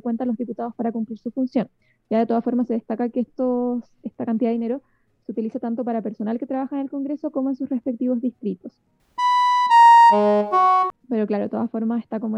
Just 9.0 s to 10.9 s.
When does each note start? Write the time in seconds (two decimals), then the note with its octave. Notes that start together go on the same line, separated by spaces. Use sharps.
9.18 B5
9.70 A#5
10.12 G#3
10.52 F#4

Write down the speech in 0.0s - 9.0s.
cuentan los diputados para cumplir su función. Ya de todas formas se destaca que esta cantidad de dinero se utiliza tanto para personal que trabaja en el Congreso como en sus respectivos distritos.